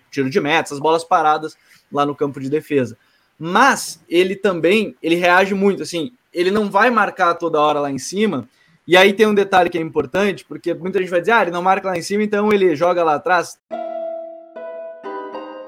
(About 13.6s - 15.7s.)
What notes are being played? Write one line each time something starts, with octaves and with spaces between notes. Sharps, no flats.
E4 E5 F5
B4 E5
D4 D#4 G4 B4
D#4 C5 A#5